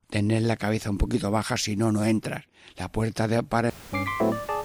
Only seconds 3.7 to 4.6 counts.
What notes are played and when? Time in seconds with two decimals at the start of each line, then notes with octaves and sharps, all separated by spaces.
3.92 G2 C#4 D6 C7
4.06 C6 D6 B6
4.20 A2 F#3 A3 B3 C4 E4
4.32 D5
4.49 G#4 D5 A5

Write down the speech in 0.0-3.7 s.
tener la cabeza un poquito baja, si no, no entras. La puerta para